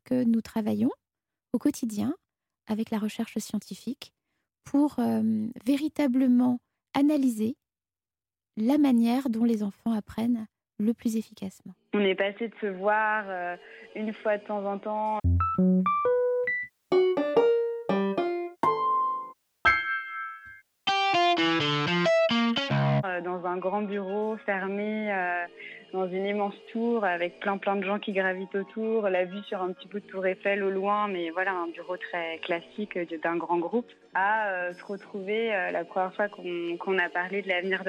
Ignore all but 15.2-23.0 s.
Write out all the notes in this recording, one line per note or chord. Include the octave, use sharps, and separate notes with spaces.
F2
E6
F#3
D6
B4
B6
F#4
D4
A#4
G3
F4
C6
E6 G6 G#6 C7 C#7
G4
F4
E3
D3
F3
E5
A#3
C#4
C#2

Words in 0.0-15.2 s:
que nous travaillons au quotidien avec la recherche scientifique pour euh, véritablement analyser la manière dont les enfants apprennent le plus efficacement. On est passé de se voir euh, une fois de temps en temps